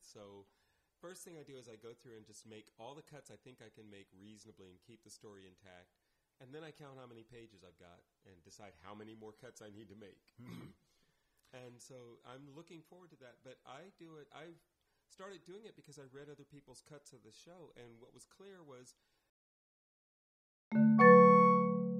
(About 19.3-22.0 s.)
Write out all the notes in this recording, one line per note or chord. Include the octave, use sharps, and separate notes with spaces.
D3 A3
F#3 B4 C#6 A6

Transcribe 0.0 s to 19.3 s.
So first thing I do is I go through and just make all the cuts I think I can make reasonably and keep the story intact. And then I count how many pages I've got and decide how many more cuts I need to make. Hmm. and so I'm looking forward to that. But I do it, I've started doing it because I read other people's cuts of the show. And what was clear was